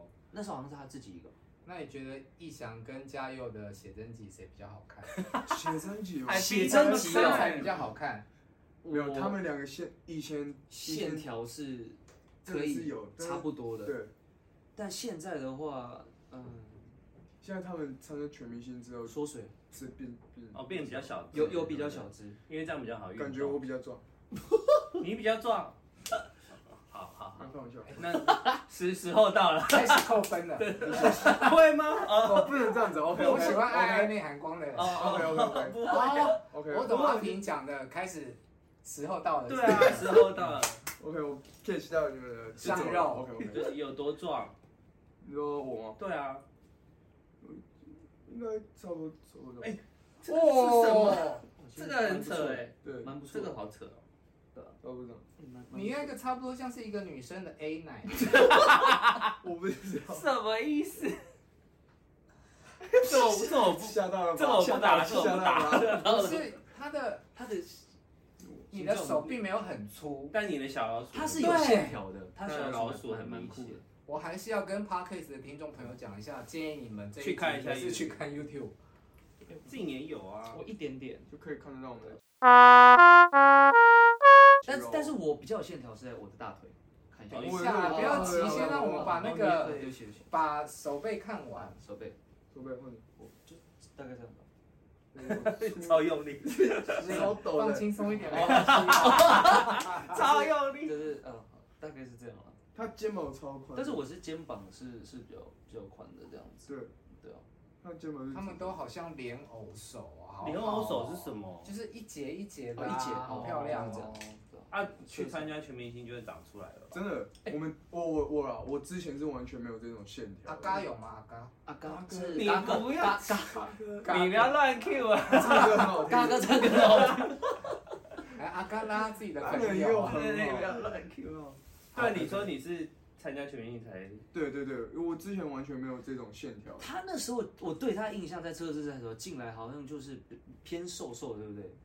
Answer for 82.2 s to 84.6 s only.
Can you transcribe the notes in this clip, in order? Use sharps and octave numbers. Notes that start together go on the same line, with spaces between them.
B3
F4
C#4
A#4
C#5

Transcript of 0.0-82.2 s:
那时候好像是他自己一个。那你觉得逸翔跟嘉佑的写真集谁比较好看？写真集，写真集身材比较好看。没有，他们两个线以前线条是可以有差不多的。对。但现在的话，嗯，现在他们参加全明星之后缩水，是变变哦，变比较小，有有比较小只，因为这样比较好。感觉我比较壮，你比较壮。好好，开玩笑。那时时候到了，开始扣分了。会吗？哦，不能这样子。OK，我喜欢爱爱内涵光的。OK OK OK。OK。我懂阿平讲的，开始时候到了。对啊，时候到了。OK，我 catch 到你们的上肉。OK OK。就是有多壮？你说我吗？对啊。应该差不多差不多。哎，哇，这个很扯哎，对，蛮不错，这个好扯。对，我不知道。你那个差不多像是一个女生的 A 奶。我不知道什么意思。这我这我不吓到了，这我不打，这我不打。不是他的他的，你的手并没有很粗，但你的小老鼠它是有线条的，它小老鼠还蛮酷的。我还是要跟 Podcast 的听众朋友讲一下，建议你们去看一下，是去看 YouTube。自己也有啊，我一点点就可以看得到我们的。